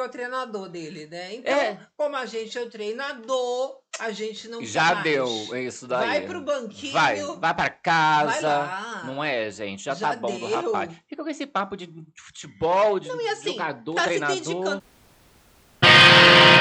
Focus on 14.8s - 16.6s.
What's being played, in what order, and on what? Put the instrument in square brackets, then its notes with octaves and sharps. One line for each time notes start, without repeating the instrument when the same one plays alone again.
[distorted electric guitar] F3 D#4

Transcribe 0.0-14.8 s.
o treinador dele, né? Então, É. como a gente é o treinador, a gente não Já mais. deu isso daí. Vai pro banquinho. Vai, vai pra vai casa. lá. Não é, gente? Já, Já tá bom do deu. rapaz. Fica com esse papo de futebol, de Não, e assim, jogador, Tá treinador. se dedicando,